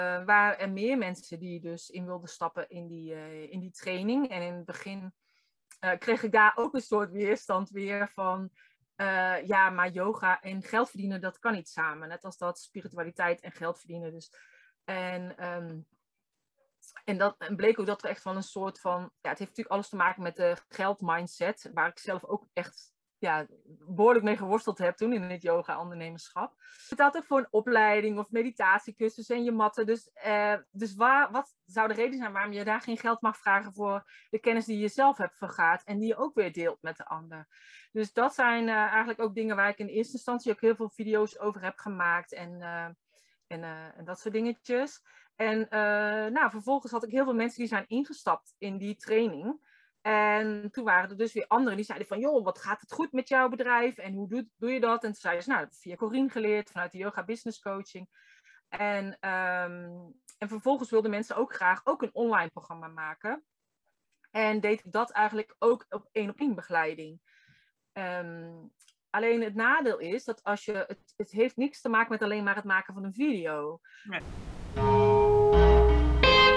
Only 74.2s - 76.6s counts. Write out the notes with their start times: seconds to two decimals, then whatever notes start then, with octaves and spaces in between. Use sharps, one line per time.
74.76 A2 C3 G3 G#4
75.21 A2 D3
75.53 B1 E2
75.89 D3
76.24 F3 A3 C4 G#4 C5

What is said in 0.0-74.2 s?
waren er meer mensen die dus in wilden stappen in die, uh, in die training. En in het begin uh, kreeg ik daar ook een soort weerstand weer van... ja, maar yoga en geld verdienen, dat kan niet samen. Net als dat spiritualiteit en geld verdienen. Dus, en... Um, en, dat, en bleek ook dat er echt van een soort van. Ja, het heeft natuurlijk alles te maken met de geldmindset, waar ik zelf ook echt ja, behoorlijk mee geworsteld heb toen in het yoga-ondernemerschap. Het had ook voor een opleiding of meditatiecursus en je matten. Dus, eh, dus waar, wat zou de reden zijn waarom je daar geen geld mag vragen voor de kennis die je zelf hebt vergaard en die je ook weer deelt met de ander? Dus dat zijn uh, eigenlijk ook dingen waar ik in eerste instantie ook heel veel video's over heb gemaakt en, uh, en, en dat soort dingetjes. En uh, nou, vervolgens had ik heel veel mensen die zijn ingestapt in die training. En toen waren er dus weer anderen die zeiden van, joh, wat gaat het goed met jouw bedrijf? En hoe doe, doe je dat? En toen zeiden ze, nou, dat heb via Corine geleerd, vanuit de Yoga Business Coaching. En, um, en vervolgens wilden mensen ook graag ook een online programma maken. En deed ik dat eigenlijk ook op één op één begeleiding. Um, alleen het nadeel is dat als je, het, het heeft niks te maken met alleen maar het maken van een video. Nee.